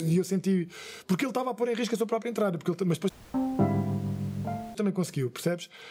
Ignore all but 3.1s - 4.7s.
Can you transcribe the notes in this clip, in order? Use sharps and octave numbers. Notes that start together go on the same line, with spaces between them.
C4
G#2 D3 G3 E4 E5 F5
A3 F5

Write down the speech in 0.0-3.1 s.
E eu senti. Porque ele estava a pôr em risco a sua própria entrada, porque ele, mas depois